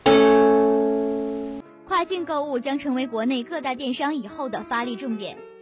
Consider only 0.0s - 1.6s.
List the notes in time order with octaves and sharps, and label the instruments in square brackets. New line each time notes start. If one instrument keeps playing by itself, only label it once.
[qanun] A3 C#4 A4 C#5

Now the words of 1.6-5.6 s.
跨境购物将成为国内各大电商以后的发力重点，